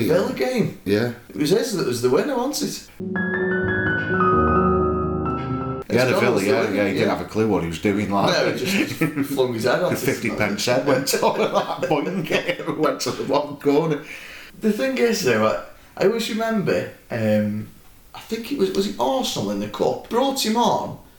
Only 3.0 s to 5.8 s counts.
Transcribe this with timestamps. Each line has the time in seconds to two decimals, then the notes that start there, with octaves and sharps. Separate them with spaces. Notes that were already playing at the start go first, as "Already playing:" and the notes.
Already playing: G#2 F#3 A3
3.16 F#3 G#6
3.34 A6
3.40 F#3
3.51 F#6
3.62 G#1
3.68 G#6
3.86 D#3 F#6
4.10 F#3 E6
4.20 D#6
4.32 D#2
4.47 D#6
4.55 F#3 E6
4.79 D#3
5.02 D#3
5.25 C3 E6
5.49 C3
5.61 E6